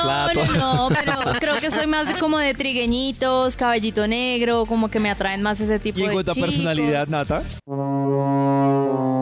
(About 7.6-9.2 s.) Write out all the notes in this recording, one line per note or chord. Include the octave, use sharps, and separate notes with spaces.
C#3
C#3
C3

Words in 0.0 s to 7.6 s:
No, platos. no, no, pero creo que soy más de como de trigueñitos, cabellito negro, como que me atraen más ese tipo Y en de cuanto a chicos. personalidad, Nata,